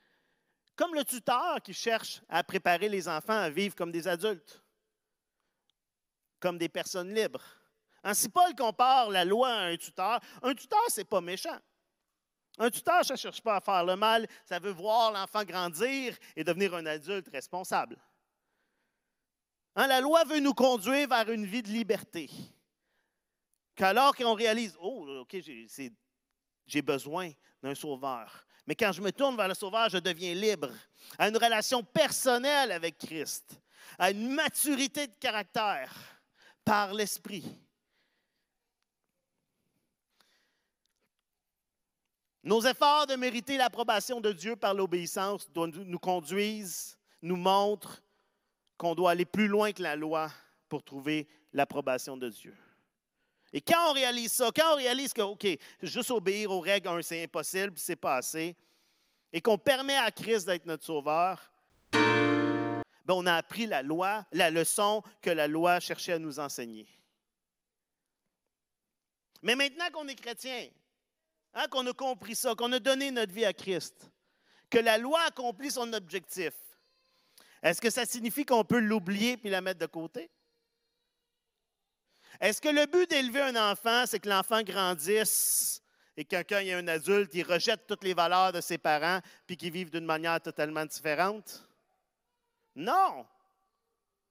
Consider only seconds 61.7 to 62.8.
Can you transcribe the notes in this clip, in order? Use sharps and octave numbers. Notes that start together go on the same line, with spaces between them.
A#2 A3 D4 D#4 F4 A#4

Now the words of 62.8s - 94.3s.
ben, on a appris la loi, la leçon que la loi cherchait à nous enseigner. Mais maintenant qu'on est chrétien, hein, qu'on a compris ça, qu'on a donné notre vie à Christ, que la loi accomplit son objectif, est-ce que ça signifie qu'on peut l'oublier puis la mettre de côté? Est-ce que le but d'élever un enfant, c'est que l'enfant grandisse et que quand il est un adulte, il rejette toutes les valeurs de ses parents puis qu'il vive d'une manière totalement différente? Non!